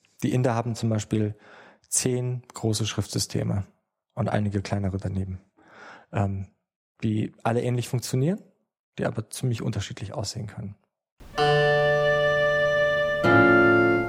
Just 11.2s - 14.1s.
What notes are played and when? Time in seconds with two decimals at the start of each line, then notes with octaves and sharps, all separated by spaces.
11.38 D3 D5
13.24 A2 F3 C#4 F5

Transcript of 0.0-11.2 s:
Die Inder haben zum Beispiel zehn große Schriftsysteme und einige kleinere daneben, ähm, die alle ähnlich funktionieren, die aber ziemlich unterschiedlich aussehen können.